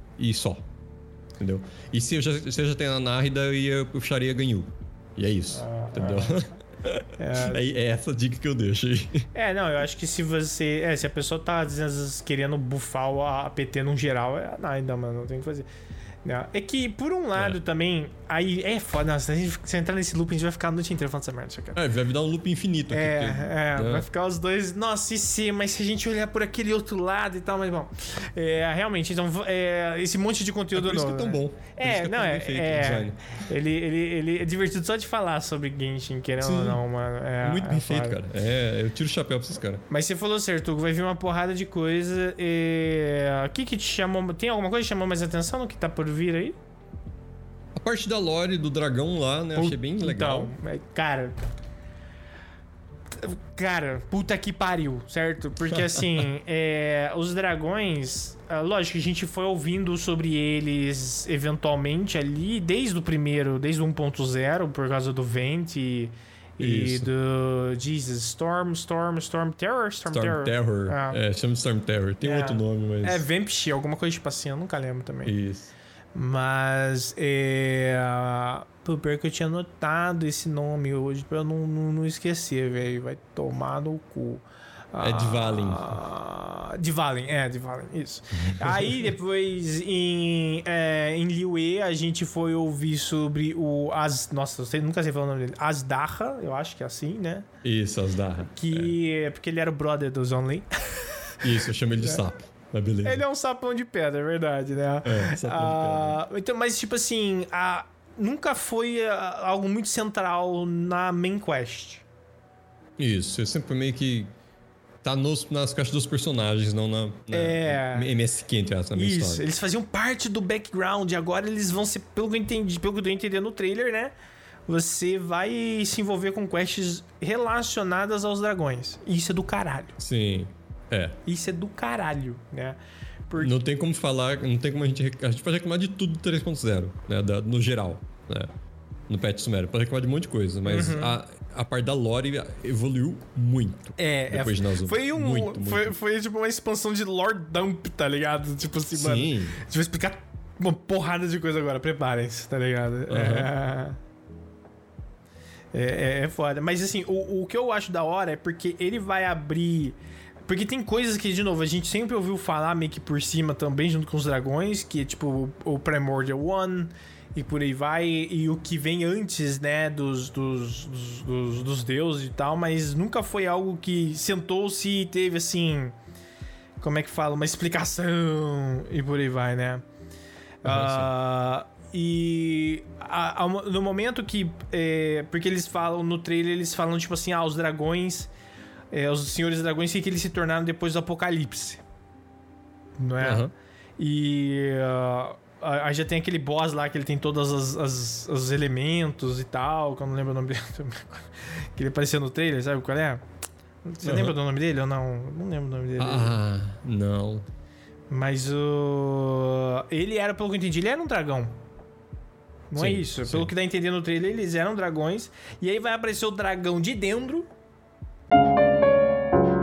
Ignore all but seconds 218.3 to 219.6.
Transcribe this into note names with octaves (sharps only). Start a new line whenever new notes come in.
D2 C#3 G#3 F5
D5
C#5
C#2 C#3 F#3